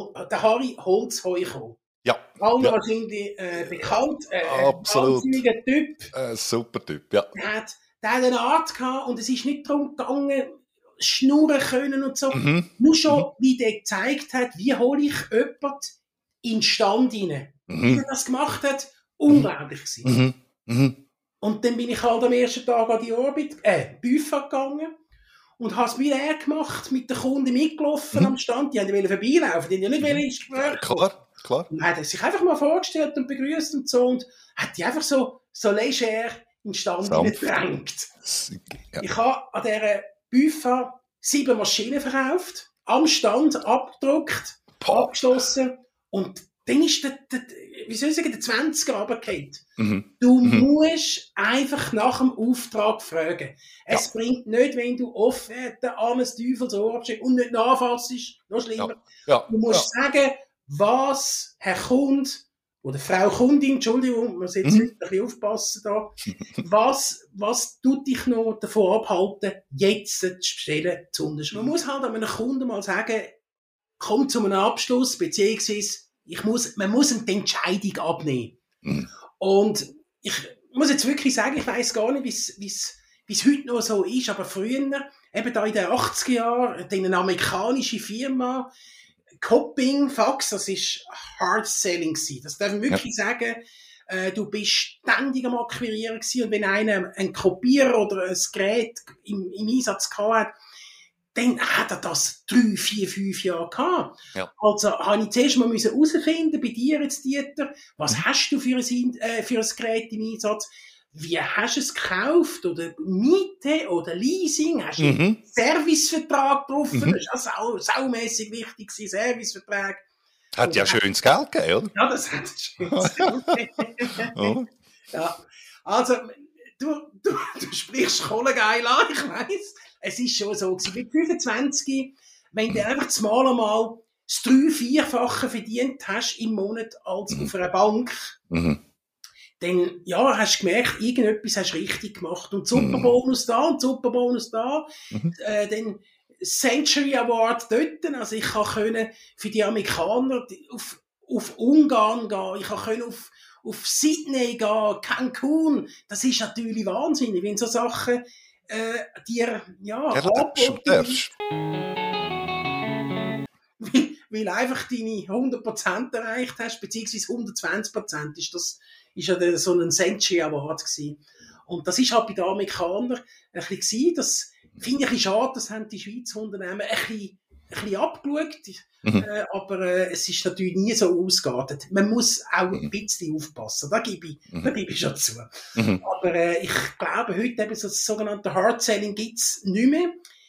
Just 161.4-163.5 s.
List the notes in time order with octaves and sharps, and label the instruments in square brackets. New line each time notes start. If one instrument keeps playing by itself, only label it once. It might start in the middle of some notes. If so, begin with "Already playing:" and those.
Already playing: [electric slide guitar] G#4
D#3
F#3
F#3 A4
G#4
E2
F#4
E2
F#4
C#3 F#4
A3
C#3
F#3
A3